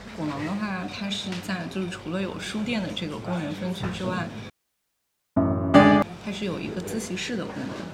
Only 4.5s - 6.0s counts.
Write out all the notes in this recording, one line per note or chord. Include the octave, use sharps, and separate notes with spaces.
A1 F#2
D3 G#3 D5 G5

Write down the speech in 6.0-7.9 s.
它是有一个自习室的功能。